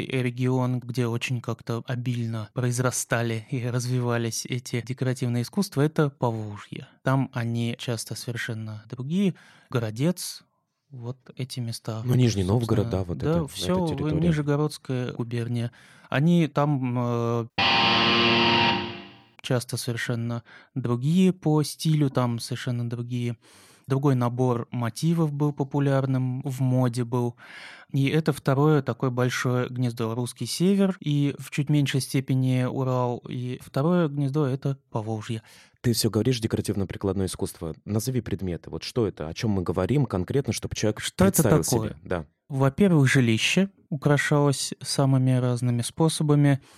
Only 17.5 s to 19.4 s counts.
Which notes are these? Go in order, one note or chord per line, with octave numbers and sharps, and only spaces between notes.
G2 A#2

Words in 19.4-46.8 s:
часто совершенно другие по стилю, там совершенно другие другой набор мотивов был популярным, в моде был. И это второе такое большое гнездо русский север, и в чуть меньшей степени Урал, и второе гнездо это Поволжье. Ты все говоришь декоративно-прикладное искусство. Назови предметы. Вот что это? О чем мы говорим конкретно, чтобы человек что представил это такое? себе? Да. Во-первых, жилище украшалось самыми разными способами.